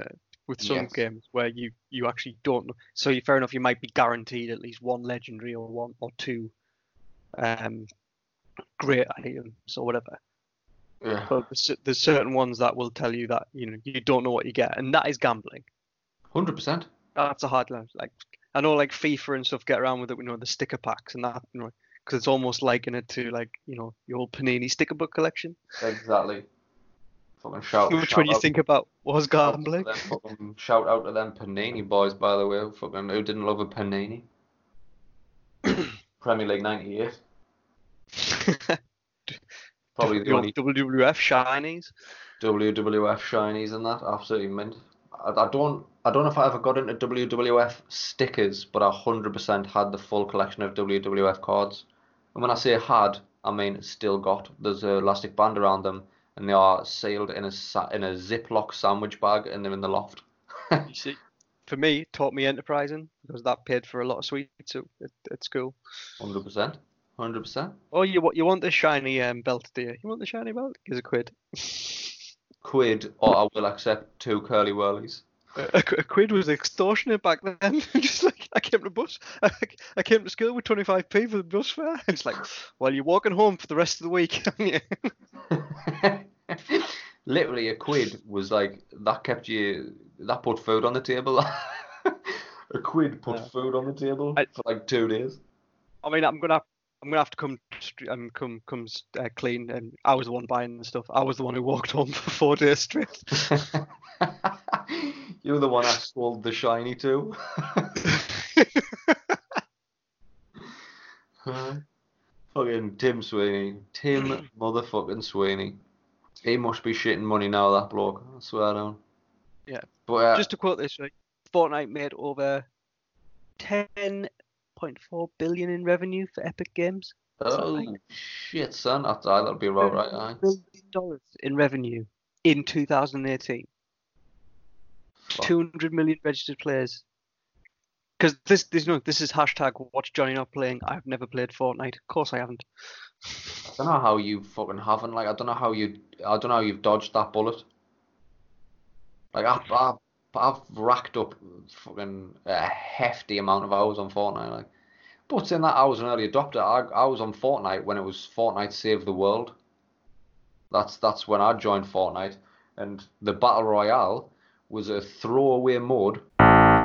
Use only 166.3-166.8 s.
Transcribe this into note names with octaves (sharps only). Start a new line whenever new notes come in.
A1